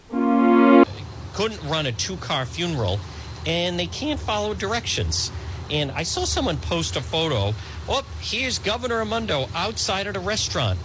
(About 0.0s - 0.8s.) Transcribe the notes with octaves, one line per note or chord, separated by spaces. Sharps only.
A#3 C#4 F4